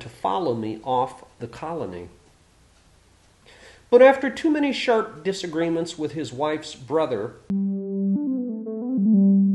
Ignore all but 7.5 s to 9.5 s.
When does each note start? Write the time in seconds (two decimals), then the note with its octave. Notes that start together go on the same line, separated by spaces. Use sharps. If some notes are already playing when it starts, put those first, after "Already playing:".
Already playing: G3
8.16 D4
8.27 C4
8.38 B3
8.49 A3
8.66 A3
8.82 B3
8.89 C4
8.97 G3
9.06 A3
9.14 G3